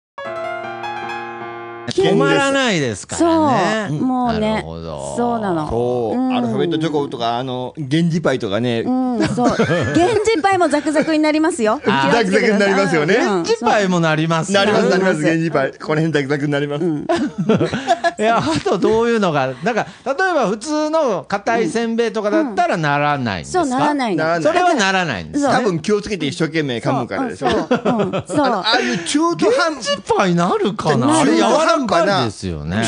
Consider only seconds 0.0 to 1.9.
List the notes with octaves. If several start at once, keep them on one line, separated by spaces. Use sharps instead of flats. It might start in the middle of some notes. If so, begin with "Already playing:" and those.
C#5
A#2 E5
E5
F5
A#2 G5
G#5
G5
A#2
G#5
A#2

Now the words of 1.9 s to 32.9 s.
止まらないですからね。そうもうなねるほど。そうなの。そう、アルファベットチョコとか、あの、源氏パイとかね、うんそう。源氏パイもザクザクになりますよ。ザクザクになりますよね。うん。源氏パイもなりますなります、なります、源氏パイ。この辺ザクザクになります。いや、あとどういうのが、なんか、例えば普通の硬いせんべいとかだったらならないんですか、そうならない。のそれはならないんです多分気をつけて一生懸命噛むからでしょ。そう。うん。そう。あのああいう中途半源氏パイなるかな？あ中途れ柔ら半端なかいですよね。